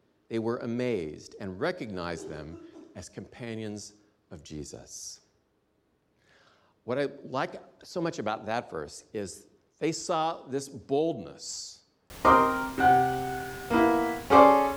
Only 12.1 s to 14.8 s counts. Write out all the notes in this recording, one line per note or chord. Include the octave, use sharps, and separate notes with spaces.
C4 A#4 D#5 C6 D6
C3 F#5
A#3 B3 E4
C#4 G#4 A4 C5 D5